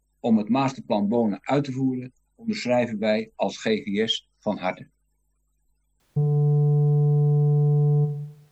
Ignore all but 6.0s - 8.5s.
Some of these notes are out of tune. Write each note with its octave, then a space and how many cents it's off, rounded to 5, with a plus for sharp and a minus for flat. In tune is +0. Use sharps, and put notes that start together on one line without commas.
D3 +0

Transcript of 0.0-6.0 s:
om het masterplan wonen uit te voeren onderschrijven wij als GGS van harte.